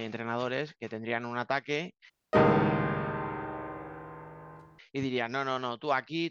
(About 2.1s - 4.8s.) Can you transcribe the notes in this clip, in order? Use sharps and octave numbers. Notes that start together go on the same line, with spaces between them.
G#1 C#2 A2 G3 A#3 D#5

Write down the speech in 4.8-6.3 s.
y dirían, no, no, no, tú aquí,